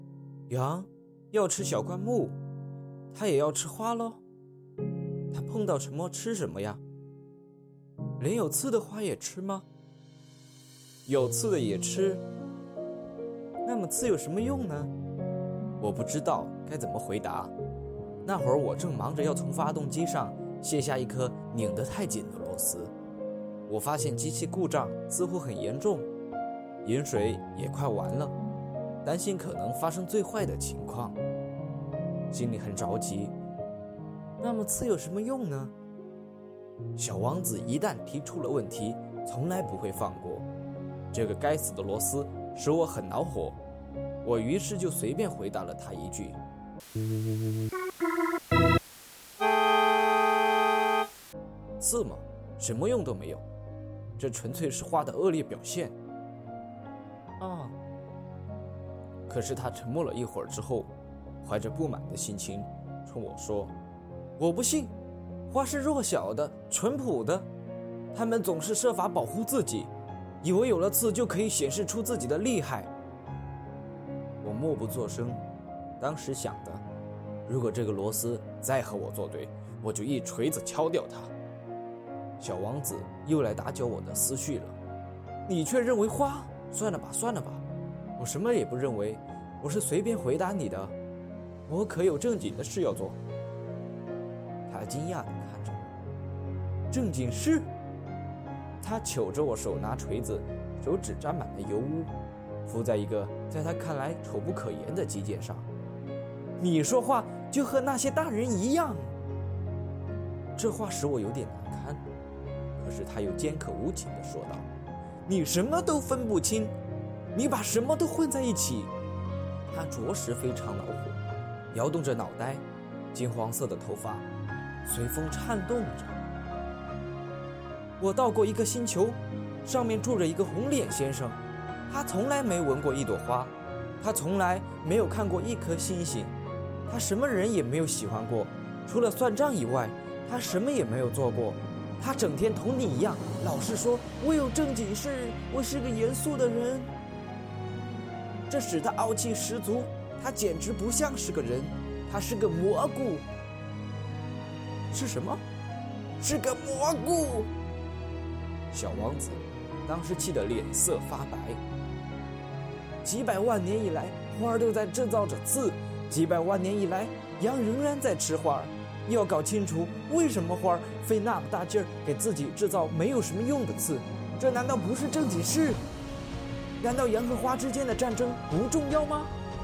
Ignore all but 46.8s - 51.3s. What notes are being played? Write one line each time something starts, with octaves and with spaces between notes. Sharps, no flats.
A2
F#4
E4 F4
F2 A#2 E3 E4 E5 E6
A3 G#4 G5 D#6